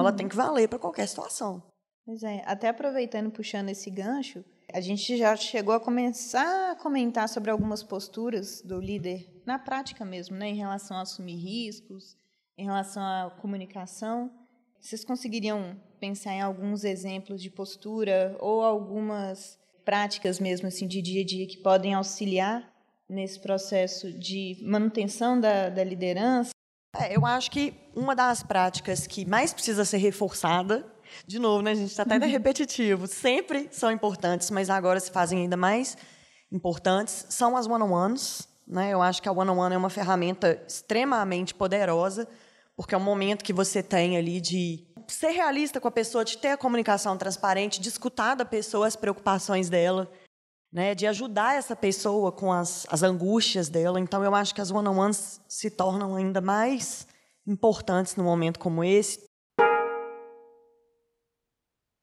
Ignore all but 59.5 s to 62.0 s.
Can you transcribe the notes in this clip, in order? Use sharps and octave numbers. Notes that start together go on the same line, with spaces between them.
G#4 A#4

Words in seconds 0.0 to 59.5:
ela tem que valer para qualquer situação. Pois é, até aproveitando puxando esse gancho, a gente já chegou a começar a comentar sobre algumas posturas do líder na prática mesmo, né, em relação a assumir riscos, em relação à comunicação. Vocês conseguiriam pensar em alguns exemplos de postura ou algumas práticas mesmo assim de dia a dia que podem auxiliar nesse processo de manutenção da, da liderança? É, eu acho que uma das práticas que mais precisa ser reforçada de novo, né, a gente está até uhum. repetitivo. Sempre são importantes, mas agora se fazem ainda mais importantes. São as one-on-ones. Né? Eu acho que a one-on-one -on -one é uma ferramenta extremamente poderosa, porque é um momento que você tem ali de ser realista com a pessoa, de ter a comunicação transparente, de escutar da pessoa as preocupações dela, né? de ajudar essa pessoa com as, as angústias dela. Então, eu acho que as one-on-ones se tornam ainda mais importantes num momento como esse